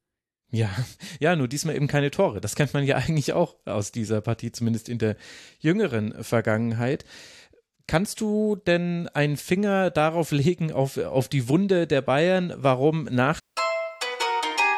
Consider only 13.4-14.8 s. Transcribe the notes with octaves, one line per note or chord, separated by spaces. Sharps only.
E5 C6
B3 B4
F#4 A#4 F#5 D#6
D#4 F4 A#4
G4 G#4 G#5 A#5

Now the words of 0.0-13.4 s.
Ja, ja, nur diesmal eben keine Tore. Das kennt man ja eigentlich auch aus dieser Partie, zumindest in der jüngeren Vergangenheit. Kannst du denn einen Finger darauf legen, auf, auf die Wunde der Bayern, warum nach